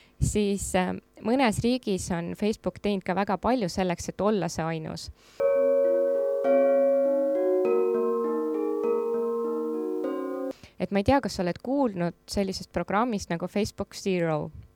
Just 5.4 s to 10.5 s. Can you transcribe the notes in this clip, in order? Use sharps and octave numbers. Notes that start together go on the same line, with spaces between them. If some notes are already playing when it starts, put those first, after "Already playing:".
Already playing: A#4 C#5
C4
F4
G#4
C4 C#5 F5
C4
D#4
F#4
A#3 A#4
A#3
D#4
G#4
A#3 A#4
A#3
D#4
F#4
C#4 C5
C#4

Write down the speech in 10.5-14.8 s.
et ma ei tea, kas sa oled kuulnud sellisest programmist nagu Facebook Zero?